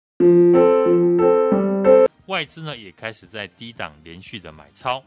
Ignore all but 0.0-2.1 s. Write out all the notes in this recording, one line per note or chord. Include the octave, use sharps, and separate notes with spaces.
F3
C4 A4
F3
C4 A4
G3
C4 A4 C5